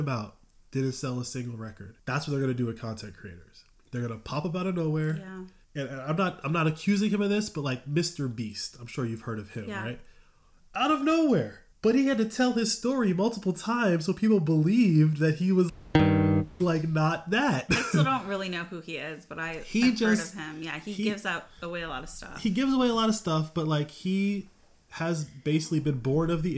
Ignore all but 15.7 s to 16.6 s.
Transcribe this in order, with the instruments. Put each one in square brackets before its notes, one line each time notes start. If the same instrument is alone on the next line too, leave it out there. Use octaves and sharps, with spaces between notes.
[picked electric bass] G2 D#3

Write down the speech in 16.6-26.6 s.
like not that. I still don't really know who he is, but I He I've just- heard of him. Yeah, he, he- gives out away a lot of stuff. he gives away a lot of stuff, but like he has basically been born of the